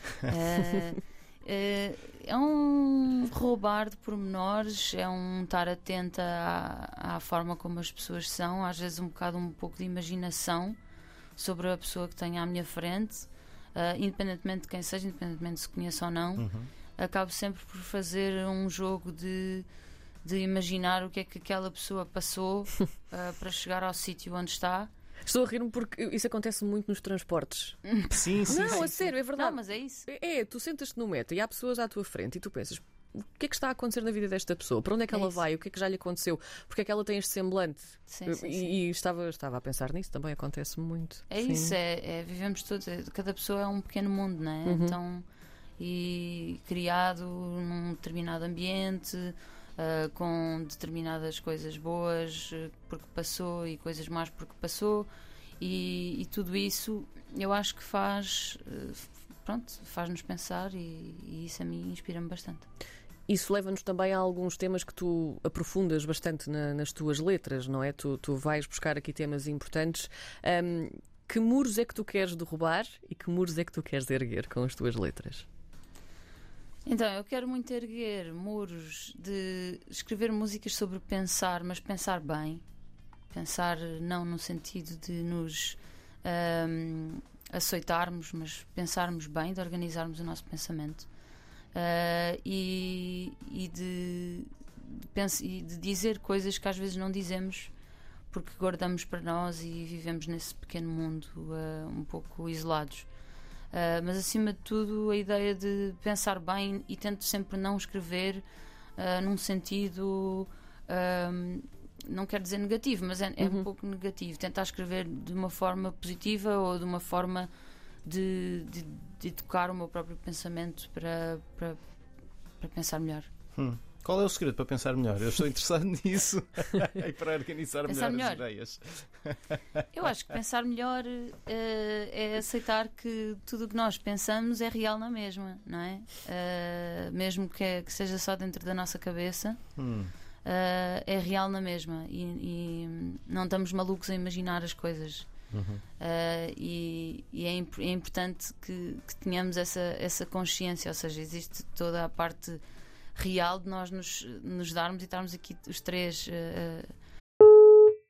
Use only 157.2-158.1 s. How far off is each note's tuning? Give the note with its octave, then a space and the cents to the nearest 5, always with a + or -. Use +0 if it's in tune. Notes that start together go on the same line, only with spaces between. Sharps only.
G#4 +45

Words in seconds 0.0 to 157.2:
Uh, é um roubar de pormenores, é um estar atenta à, à, forma como as pessoas são, às vezes um bocado um pouco de imaginação sobre a pessoa que tenho à minha frente, uh, independentemente de quem seja, independentemente de se conheça ou não. Uhum acabo sempre por fazer um jogo de, de imaginar o que é que aquela pessoa passou uh, para chegar ao sítio onde está. Estou a rir-me porque isso acontece muito nos transportes. Sim, sim. Não, sim, a sério, é verdade. Não, mas é isso. É, tu sentas-te no metro e há pessoas à tua frente e tu pensas. O que é que está a acontecer na vida desta pessoa? Para onde é que é ela isso. vai? O que é que já lhe aconteceu? Porque é que ela tem este semblante? Sim, sim, e, sim. e, estava, estava a pensar nisso, também acontece muito. É sim. isso, é, é, vivemos todos, é, cada pessoa é um pequeno mundo, não é? Uhum. Então e criado num determinado ambiente, uh, com determinadas coisas boas uh, porque passou e coisas más porque passou, e, e tudo isso eu acho que faz, uh, pronto, faz-nos pensar e, e isso a mim inspira-me bastante. Isso leva-nos também a alguns temas que tu aprofundas bastante na, nas tuas letras, não é? Tu, tu vais buscar aqui temas importantes. Um, que muros é que tu queres derrubar e que muros é que tu queres erguer com as tuas letras? Então, eu quero muito erguer muros de escrever músicas sobre pensar, mas pensar bem. Pensar não no sentido de nos um, aceitarmos, mas pensarmos bem, de organizarmos o nosso pensamento. Uh, e, e, de, de, de dizer coisas que às vezes não dizemos porque guardamos para nós e vivemos nesse pequeno mundo uh, um pouco isolados. Uh, mas acima de tudo a ideia de pensar bem e tento sempre não escrever num sentido não quero dizer negativo, mas é, é uhum. um pouco negativo. Tentar escrever de uma forma positiva ou de uma forma de, de, de educar o meu próprio pensamento para, para, para pensar melhor. Hum. Qual é o segredo para pensar melhor? Eu estou interessado nisso e para organizar melhor, melhor, as ideias. Eu acho que pensar melhor uh, é aceitar que tudo o que nós pensamos é real na mesma, não é? Uh, mesmo que, é, que, seja só dentro da nossa cabeça, hum. Uh, é real na mesma e, e, não estamos malucos a imaginar as coisas. Uhum. e, e é, imp é, importante que, que tenhamos essa, essa consciência, ou seja, existe toda a parte real de nós nos, nos darmos e estarmos aqui os três uh,